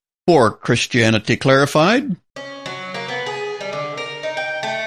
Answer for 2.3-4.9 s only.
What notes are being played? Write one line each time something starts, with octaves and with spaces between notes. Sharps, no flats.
C#4
F#3
A#3
B3
G#4
G3
D3
A#4
D#4
G5
A3